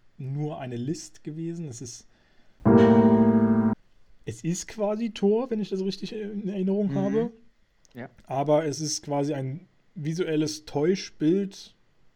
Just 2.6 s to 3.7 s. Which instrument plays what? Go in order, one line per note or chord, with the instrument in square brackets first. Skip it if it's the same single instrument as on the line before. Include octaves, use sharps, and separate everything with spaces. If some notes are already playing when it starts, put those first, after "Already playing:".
[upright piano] A2 G3 A#3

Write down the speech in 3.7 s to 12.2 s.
es ist quasi Tor, wenn ich das richtig in Erinnerung mhm. habe. Ja. Aber es ist quasi ein visuelles Täuschbild,